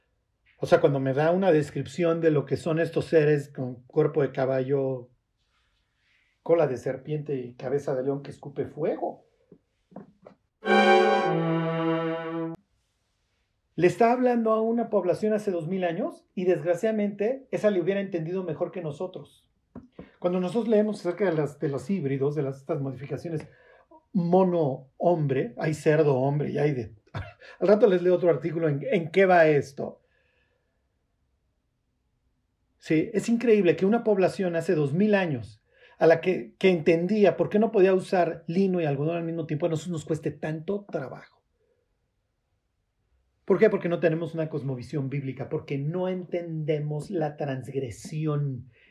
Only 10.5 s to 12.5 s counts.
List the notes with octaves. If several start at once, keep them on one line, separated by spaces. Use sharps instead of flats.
G#3 F#4 A4 B4 C#5 G5
E3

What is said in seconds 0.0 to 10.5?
O sea, cuando me da una descripción de lo que son estos seres con cuerpo de caballo, cola de serpiente y cabeza de león que escupe fuego.